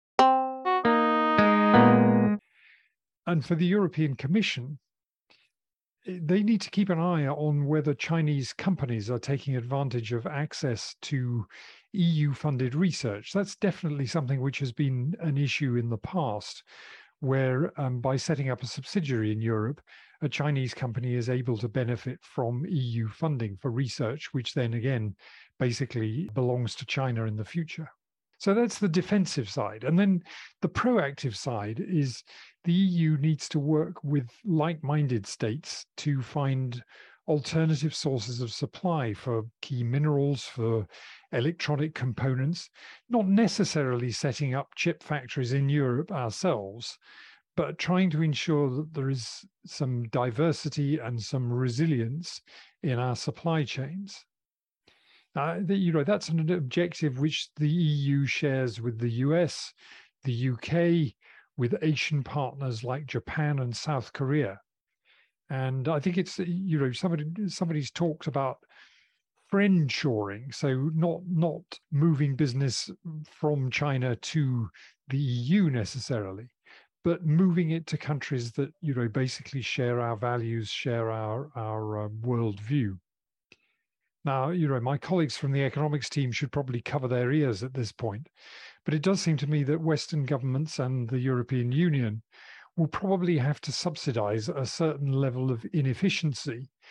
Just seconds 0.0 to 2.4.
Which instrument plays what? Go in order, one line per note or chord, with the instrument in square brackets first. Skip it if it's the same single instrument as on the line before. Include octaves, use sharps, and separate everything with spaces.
[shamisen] C4
[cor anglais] F#4
[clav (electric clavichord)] A#3 [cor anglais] D#4
[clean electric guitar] G#3
[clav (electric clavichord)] A#2 A#3 B3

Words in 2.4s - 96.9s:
And for the European Commission, they need to keep an eye on whether Chinese companies are taking advantage of access to EU funded research. That's definitely something which has been an issue in the past, where um, by setting up a subsidiary in Europe, a Chinese company is able to benefit from EU funding for research, which then again basically belongs to China in the future. So that's the defensive side. And then the proactive side is the EU needs to work with like minded states to find alternative sources of supply for key minerals, for electronic components, not necessarily setting up chip factories in Europe ourselves, but trying to ensure that there is some diversity and some resilience in our supply chains. Uh, you know that's an objective which the EU shares with the US, the UK, with Asian partners like Japan and South Korea. And I think it's you know somebody somebody's talked about friend shoring, so not not moving business from China to the EU necessarily, but moving it to countries that you know basically share our values, share our our uh, worldview. Now, you know, my colleagues from the economics team should probably cover their ears at this point, but it does seem to me that Western governments and the European Union will probably have to subsidize a certain level of inefficiency